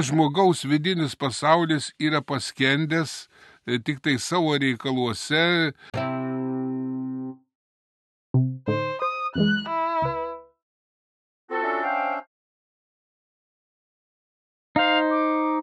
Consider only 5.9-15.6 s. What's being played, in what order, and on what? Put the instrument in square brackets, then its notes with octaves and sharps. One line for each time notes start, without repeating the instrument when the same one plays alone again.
[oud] C3 C4 E4
[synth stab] C3
[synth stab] A2 D3 D#4 [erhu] C5
[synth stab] C5 [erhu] D#6
[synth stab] F#2 E3 G#3 [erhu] F#6
[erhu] E4
[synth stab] C#2 B4
[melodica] C4 [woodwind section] F4 F#4 A4
[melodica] C#4 D4 E5
[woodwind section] C5 F5 G5
[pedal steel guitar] D#4 C5 [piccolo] F5
[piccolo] D6